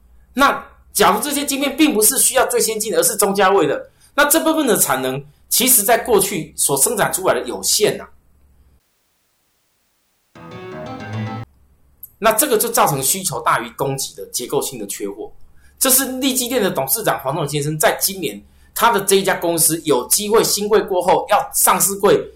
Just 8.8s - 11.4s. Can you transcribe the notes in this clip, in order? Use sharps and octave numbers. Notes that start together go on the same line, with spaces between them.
E2
F#3
D#2
C4
G#2
A2
C4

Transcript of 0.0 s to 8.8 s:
那假如这些晶片并不是需要最先进的，而是中价位的，那这部分的产能，其实在过去所生产出来的有限呐。